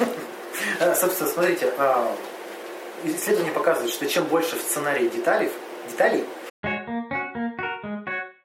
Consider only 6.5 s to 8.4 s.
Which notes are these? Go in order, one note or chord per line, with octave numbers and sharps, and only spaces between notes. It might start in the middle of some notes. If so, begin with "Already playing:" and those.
G#3 F#4 C#5
A#3
C#4 F#4
A#3
F#4 A#4
G#3
F#4 C#5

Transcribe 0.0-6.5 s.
А, Собственно, смотрите, а, исследования показывают, что чем больше в сценарии деталей, деталей